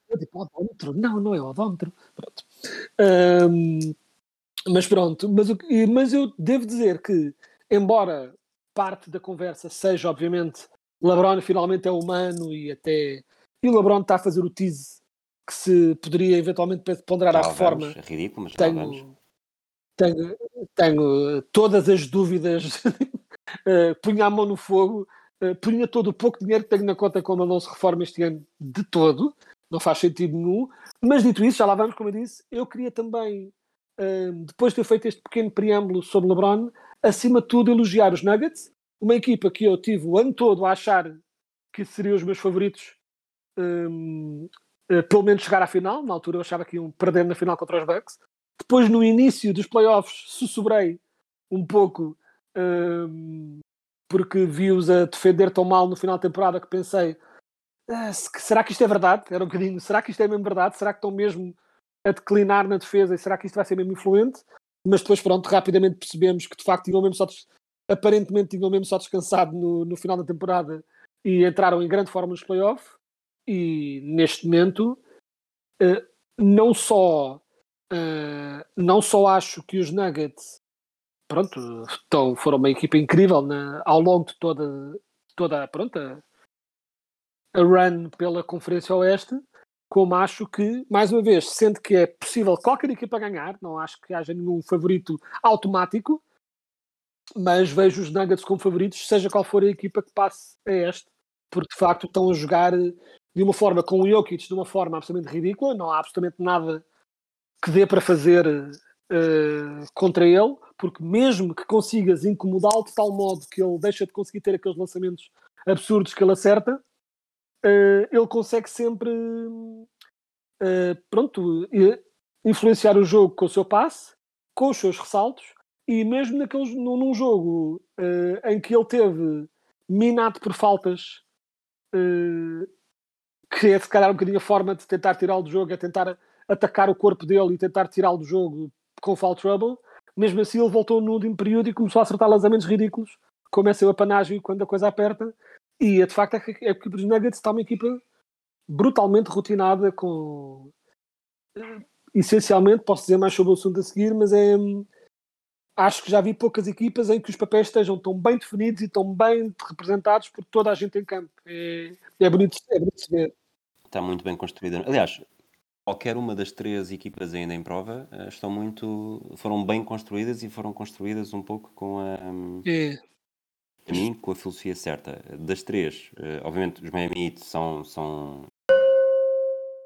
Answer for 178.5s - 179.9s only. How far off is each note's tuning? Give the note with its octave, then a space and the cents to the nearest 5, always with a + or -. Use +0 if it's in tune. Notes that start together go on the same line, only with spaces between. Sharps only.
C5 +35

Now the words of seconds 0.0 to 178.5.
tipo, odómetro? Não, não é odómetro. Pronto. Um, mas pronto, mas, mas eu devo dizer que, embora parte da conversa seja, obviamente, LeBron finalmente é humano e até. E o LeBron está a fazer o tease que se poderia eventualmente ponderar à reforma. É ridículo, mas tenho, tenho, tenho todas as dúvidas, uh, punha a mão no fogo, uh, punha todo o pouco dinheiro que tenho na conta como não se reforma este ano de todo, não faz sentido nenhum. Mas dito isso, já lá vamos, como eu disse, eu queria também, uh, depois de ter feito este pequeno preâmbulo sobre LeBron, acima de tudo elogiar os Nuggets, uma equipa que eu tive o ano todo a achar que seriam os meus favoritos, um, pelo menos chegar à final. Na altura eu achava que iam perder na final contra os Bucks. Depois, no início dos playoffs, sussurrei um pouco um, porque vi-os a defender tão mal no final da temporada que pensei: ah, será que isto é verdade? Era um bocadinho: será que isto é mesmo verdade? Será que estão mesmo a declinar na defesa e será que isto vai ser mesmo influente? Mas depois, pronto, rapidamente percebemos que de facto tinham mesmo só aparentemente tinham mesmo só descansado no, no final da temporada e entraram em grande forma nos playoffs. E neste momento, uh, não só Uh, não só acho que os Nuggets pronto, estão, foram uma equipa incrível na, ao longo de toda, toda pronto, a, a run pela Conferência Oeste, como acho que, mais uma vez, sendo que é possível qualquer equipa ganhar, não acho que haja nenhum favorito automático, mas vejo os Nuggets como favoritos, seja qual for a equipa que passe a este, porque de facto estão a jogar de uma forma com o Jokic de uma forma absolutamente ridícula, não há absolutamente nada que dê para fazer uh, contra ele, porque mesmo que consigas incomodá-lo de tal modo que ele deixa de conseguir ter aqueles lançamentos absurdos que ele acerta, uh, ele consegue sempre uh, pronto, influenciar o jogo com o seu passe, com os seus ressaltos, e mesmo naqueles, num, num jogo em que ele teve minado por faltas que é se calhar um bocadinho a forma de tentar tirá-lo do jogo, é tentar atacar o corpo dele e tentar tirá-lo do jogo com foul trouble. Mesmo assim, ele voltou no último período e começou a acertar lançamentos ridículos, como é seu apanágio quando a coisa aperta. E de facto é a equipa dos Nuggets está uma equipa brutalmente rotinada, com essencialmente, posso dizer mais sobre o assunto a seguir, mas é. Acho que já vi poucas equipas em que os papéis estejam tão bem definidos e tão bem representados por toda a gente em campo. É, é, bonito, é bonito de ver. Está muito bem construída. Aliás, qualquer uma das três equipas ainda em prova eh, estão muito foram bem construídas e foram construídas um pouco com a é. a mim com a filosofia certa das três eh, obviamente os Miami Heat são são